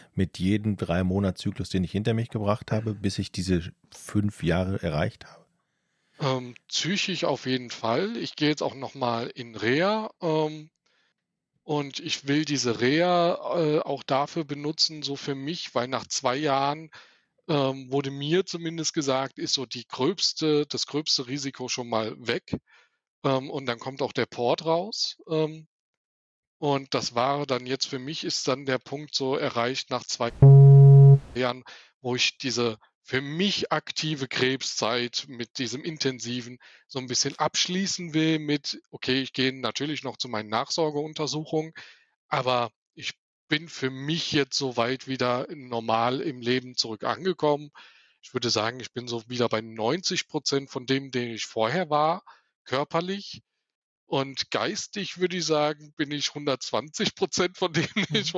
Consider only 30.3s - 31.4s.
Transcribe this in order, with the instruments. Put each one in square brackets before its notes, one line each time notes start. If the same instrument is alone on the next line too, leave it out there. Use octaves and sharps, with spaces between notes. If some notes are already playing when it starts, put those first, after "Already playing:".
[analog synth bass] C#3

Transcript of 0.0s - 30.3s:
mit jedem drei Monatszyklus, den ich hinter mich gebracht habe, bis ich diese fünf Jahre erreicht habe? Ähm, psychisch auf jeden Fall. Ich gehe jetzt auch nochmal in Reha ähm, und ich will diese Reha äh, auch dafür benutzen, so für mich, weil nach zwei Jahren ähm, wurde mir zumindest gesagt, ist so die gröbste, das gröbste Risiko schon mal weg. Ähm, und dann kommt auch der Port raus. Ähm, und das war dann jetzt für mich ist dann der Punkt so erreicht nach zwei